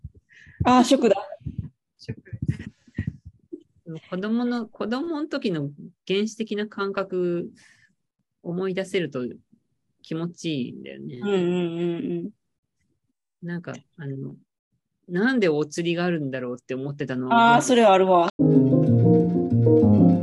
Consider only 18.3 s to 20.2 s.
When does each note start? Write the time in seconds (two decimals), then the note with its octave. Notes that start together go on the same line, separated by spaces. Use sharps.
18.39 D#3 C4 G#4
18.55 C3
18.71 D#3 C4 F4 C5
18.87 A#2
19.03 F3 A#3 D#4 A#4
19.18 F3
19.34 C4 F4
19.51 A#2
19.66 A#3 D#4 A#4
19.82 G#2
19.98 F3 C4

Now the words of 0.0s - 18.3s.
ああ、ショックだ。ショックです。子供の、子供の時の原始的な感覚思い出せると気持ちいいんだよね。うんうんうんうん。なんか、あの、なんでお釣りがあるんだろうって思ってたのああ、はそれはあるわ。